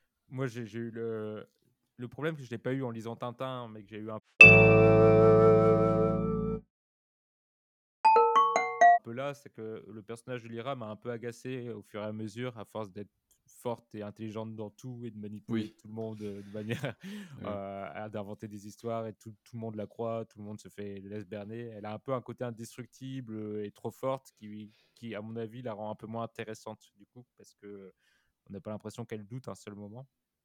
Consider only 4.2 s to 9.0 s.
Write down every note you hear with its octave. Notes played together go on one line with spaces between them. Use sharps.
A1 A2 F#3 A4 D6 E7
A5
A#4
C#6
F#5
F5